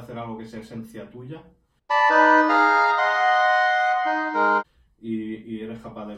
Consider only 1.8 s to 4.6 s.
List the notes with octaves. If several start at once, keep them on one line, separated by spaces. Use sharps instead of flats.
D5 A5 B5
D#4 B4
G#4 F5 A#5
D#5 F#5 C6
D#4
G#3 A#4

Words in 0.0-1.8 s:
hacer algo que sea esencia tuya